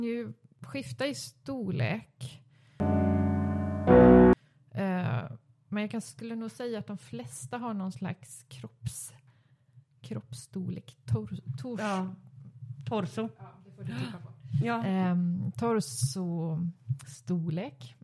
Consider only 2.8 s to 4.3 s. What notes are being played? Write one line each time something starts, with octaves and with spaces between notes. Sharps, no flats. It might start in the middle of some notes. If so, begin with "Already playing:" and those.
Already playing: F#2 D3 G#3 D4
B1 B2 F#3 B3